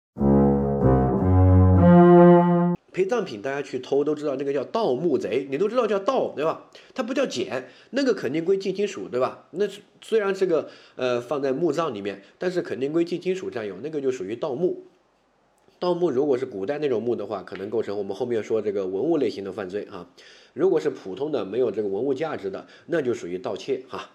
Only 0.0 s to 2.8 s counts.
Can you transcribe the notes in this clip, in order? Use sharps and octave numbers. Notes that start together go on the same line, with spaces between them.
C#2
C2
F#2
F3